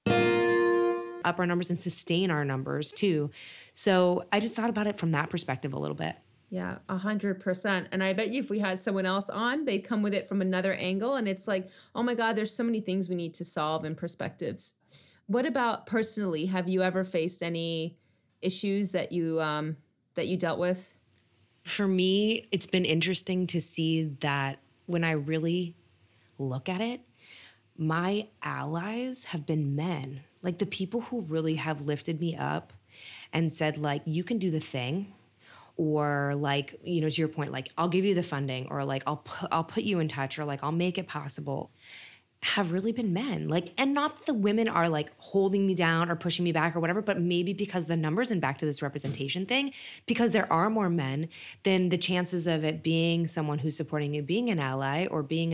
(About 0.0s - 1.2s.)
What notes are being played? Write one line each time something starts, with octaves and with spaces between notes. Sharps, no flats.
A#3 F4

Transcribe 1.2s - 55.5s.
up our numbers and sustain our numbers too so i just thought about it from that perspective a little bit yeah, a hundred percent. And I bet you if we had someone else on, they'd come with it from another angle. And it's like, oh my God, there's so many things we need to solve and perspectives. What about personally? Have you ever faced any issues that you um, that you dealt with? For me, it's been interesting to see that when I really look at it, my allies have been men. Like the people who really have lifted me up and said like you can do the thing or like you know to your point like I'll give you the funding or like I'll put I'll put you in touch or like I'll make it possible have really been men. Like, and not that the women are like holding me down or pushing me back or whatever, but maybe because the numbers and back to this representation thing, because there are more men, then the chances of it being someone who's supporting you, being an ally or being